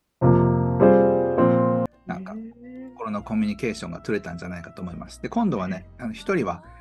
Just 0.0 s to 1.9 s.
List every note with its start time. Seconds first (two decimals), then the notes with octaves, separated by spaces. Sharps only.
0.21 F2 C3 F3 A#3
0.80 G3 C4 F4 G#4 C5
1.38 A#2 F3 C4